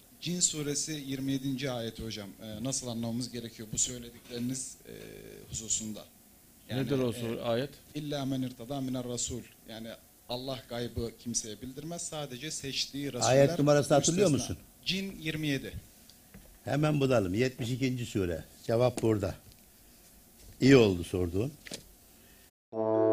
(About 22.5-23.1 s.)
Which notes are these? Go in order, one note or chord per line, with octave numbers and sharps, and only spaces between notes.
A2 E5
F#4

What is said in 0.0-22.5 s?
Cin suresi 27. ayeti hocam. e, nasıl anlamamız gerekiyor bu söyledikleriniz e, hususunda? Nedir o e, ayet? İlla men irtada miner rasul. Yani Allah gaybı kimseye bildirmez. Sadece seçtiği rasuller. Ayet numarasını hatırlıyor müstesna. musun? Cin 27. Hemen bulalım. 72. sure. Cevap burada. İyi oldu sorduğun.